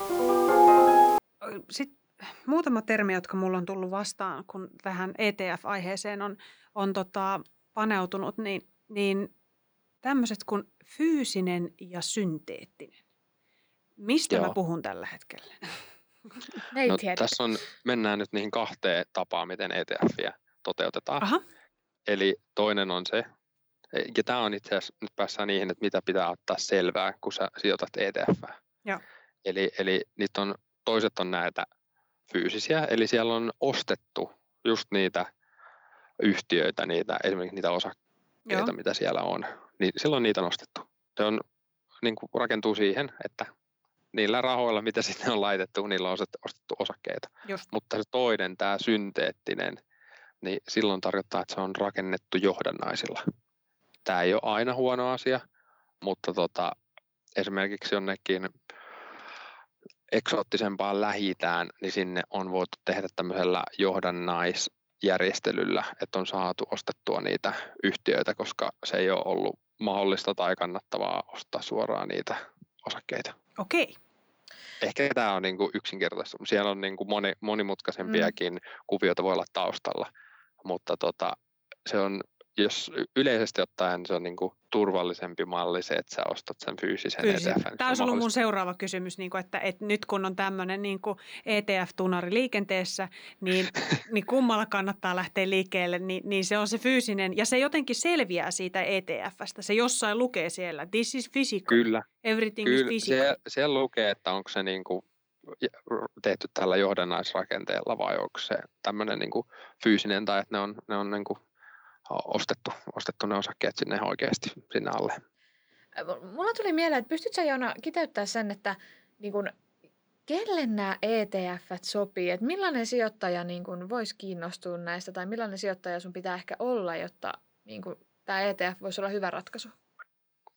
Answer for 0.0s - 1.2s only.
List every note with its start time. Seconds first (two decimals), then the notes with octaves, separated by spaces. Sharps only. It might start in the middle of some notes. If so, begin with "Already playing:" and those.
Already playing: G3 G4
0.09 F4
0.19 B3
0.29 G4
0.48 F3 F4 G#4
0.67 C5 D#5
0.77 C4
0.87 G#5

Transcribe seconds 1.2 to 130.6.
Sitten muutama termi, jotka mulla on tullut vastaan, kun tähän ETF-aiheeseen on, on tota, paneutunut, niin, niin tämmöiset kuin fyysinen ja synteettinen. Mistä Joo. mä puhun tällä hetkellä? Ei No, tiedä. tässä on, mennään nyt niihin kahteen tapaan, miten ETFiä toteutetaan. Aha, Eli toinen on se, ja tämä on itse asiassa, nyt päässään niihin, että mitä pitää ottaa selvää, kun sä sijoitat ETF. Joo. Eli, eli niitä on, toiset on näitä fyysisiä, eli siellä on ostettu just niitä yhtiöitä, niitä, esimerkiksi niitä osakkeita, joo. mitä siellä on, niin silloin niitä on ostettu. Se on, niin kuin rakentuu siihen, että niillä rahoilla, mitä sinne on laitettu, niillä on ostettu- ostettu osakkeita. Just. Mutta se toinen, tämä synteettinen, niin silloin tarkoittaa, että se on rakennettu johdannaisilla. Tämä ei ole aina huono asia, mutta tota, esimerkiksi jonnekin eksoottisempaan lähitään, niin sinne on voitu tehdä tämmöisellä johdannaisjärjestelyllä, että on saatu ostettua niitä yhtiöitä, koska se ei ole ollut mahdollista tai kannattavaa ostaa suoraan niitä osakkeita. Okei. Ehkä tämä on niin kuin yksinkertaista. Siellä on niin kuin moni, monimutkaisempiakin mm. kuvioita voi olla taustalla, mutta tota, se on, jos yleisesti ottaen se on niin kuin turvallisempi malli se, että sä ostat sen fyysisen Fyysisen. ETF. Tämä olisi ollut mun seuraava kysymys, niin kuin, että, että nyt kun on tämmöinen niin ETF-tunari liikenteessä, niin, niin kummalla kannattaa lähteä liikkeelle, niin, niin se on se fyysinen, ja se jotenkin selviää siitä ETFstä. Se jossain lukee siellä, this is physical, Kyllä, everything is kyllä physical. siellä, siellä lukee, että onko se niin kuin tehty tällä johdannaisrakenteella vai onko se tämmöinen niin kuin fyysinen tai että ne on, ne on niin kuin ostettu, ostettu ne osakkeet sinne oikeasti sinne alle. Mulla tuli mieleen, että pystytkö Joona kiteyttää sen, että niin kun, kelle nämä ETF sopii? Että millainen sijoittaja niin kun, voisi kiinnostua näistä tai millainen sijoittaja sun pitää ehkä olla, jotta niin kun, tämä ETF voisi olla hyvä ratkaisu?